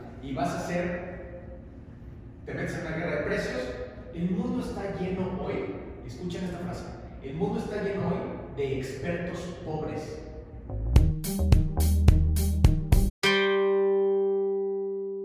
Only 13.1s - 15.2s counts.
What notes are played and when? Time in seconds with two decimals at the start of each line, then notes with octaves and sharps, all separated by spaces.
13.23 G3 G5 C6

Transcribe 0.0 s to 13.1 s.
y vas a ser, te metes en una guerra de precios. El mundo está lleno hoy, escuchen esta frase, el mundo está lleno hoy de expertos pobres.